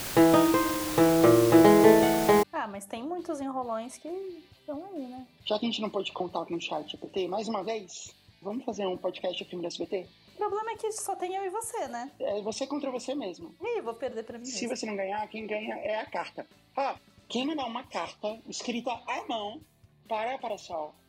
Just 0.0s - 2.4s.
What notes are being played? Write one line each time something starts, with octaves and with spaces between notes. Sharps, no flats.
E3
D#4
C5
E3
A#2
E3
G#3
A3
F#5
G#3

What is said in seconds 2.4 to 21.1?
Ah, mas tem muitos enrolões que estão aí, né? Já que a gente não pode contar com o chat GPT, mais uma vez, vamos fazer um podcast de filme da SBT? O problema é que só tem eu e você, né? É você contra você mesmo. Ih, vou perder pra mim. Se mesmo. você não ganhar, quem ganha é a carta. Ó, quem mandar uma carta escrita à mão para a Parasol,